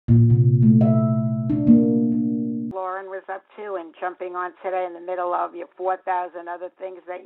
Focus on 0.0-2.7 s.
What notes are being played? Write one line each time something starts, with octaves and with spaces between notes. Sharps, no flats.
A#2
C3
A3
E5
D4
A#3
D4